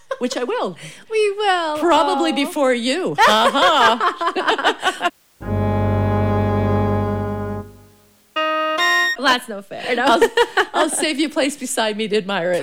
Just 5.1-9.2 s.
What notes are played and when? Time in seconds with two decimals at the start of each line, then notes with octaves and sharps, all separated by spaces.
5.42 G1 G#3
8.36 D#4
8.78 F4 A#6